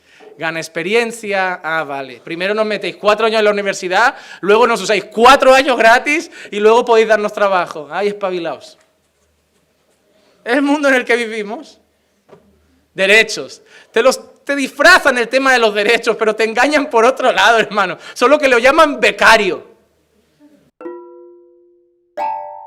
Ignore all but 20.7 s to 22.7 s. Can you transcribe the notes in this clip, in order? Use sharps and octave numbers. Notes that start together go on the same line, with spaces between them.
F4 B4
D5 F5 G5 A5 A#5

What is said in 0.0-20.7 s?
gana experiencia. Ah, vale. Primero nos metéis cuatro años en la universidad, luego nos usáis cuatro años gratis y luego podéis darnos trabajo. Ay, espabilaos. Es el mundo en el que vivimos. Derechos. Te, los, te disfrazan el tema de los derechos, pero te engañan por otro lado, hermano. Solo que lo llaman becario.